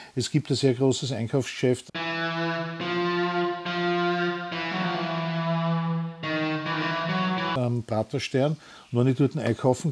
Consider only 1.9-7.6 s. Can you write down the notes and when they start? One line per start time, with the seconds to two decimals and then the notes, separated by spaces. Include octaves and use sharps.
1.95 E3
2.81 F3
3.66 F3
4.52 E3
4.71 F#3
4.83 F3
4.95 E3
6.23 D#3
6.66 E3
6.74 D#3
6.82 E3
7.09 F#3
7.38 E3